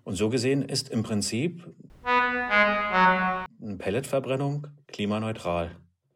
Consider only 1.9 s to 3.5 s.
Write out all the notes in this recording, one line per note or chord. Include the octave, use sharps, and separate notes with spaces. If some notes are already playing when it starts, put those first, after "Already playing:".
B3
G#3
F#3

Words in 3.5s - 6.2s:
eine Pelletverbrennung klimaneutral.